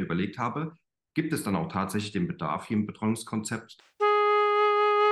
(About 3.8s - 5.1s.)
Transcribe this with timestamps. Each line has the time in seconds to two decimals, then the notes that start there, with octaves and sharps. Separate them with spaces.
4.00 G#4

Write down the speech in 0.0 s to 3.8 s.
überlegt habe, gibt es dann auch tatsächlich den Bedarf, hier im Betreuungskonzept